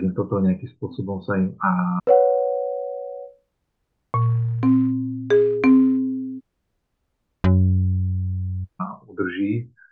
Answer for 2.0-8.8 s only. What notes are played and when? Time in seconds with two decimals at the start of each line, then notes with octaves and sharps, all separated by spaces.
2.07 B4 C#5 F#5
4.14 A#2
4.63 C4
5.30 G#4
5.64 C4
7.44 F#2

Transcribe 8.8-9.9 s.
udrží,